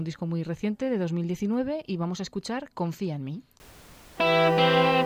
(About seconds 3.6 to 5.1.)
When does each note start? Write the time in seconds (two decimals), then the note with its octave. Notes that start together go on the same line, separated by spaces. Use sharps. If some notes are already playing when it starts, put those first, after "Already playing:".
4.20 E3 E4 G4 B4
4.58 C4